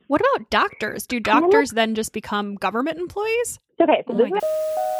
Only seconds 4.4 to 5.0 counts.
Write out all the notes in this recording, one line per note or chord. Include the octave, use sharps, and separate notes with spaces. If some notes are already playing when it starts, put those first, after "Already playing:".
D#5
F#5